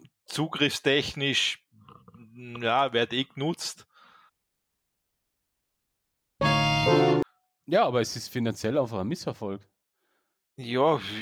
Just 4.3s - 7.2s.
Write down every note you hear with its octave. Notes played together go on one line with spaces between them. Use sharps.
A1 D3 A3 D#4 C#5 F5
C3 D#3 D4 F4 F#4 A4 C5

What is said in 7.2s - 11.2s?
Ja, aber es ist finanziell einfach ein Misserfolg. Ja,